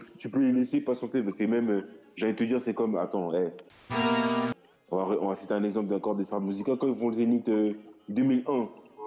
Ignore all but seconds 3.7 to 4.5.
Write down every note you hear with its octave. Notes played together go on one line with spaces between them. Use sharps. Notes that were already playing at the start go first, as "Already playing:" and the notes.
B2 A#3 E4 G4 A#4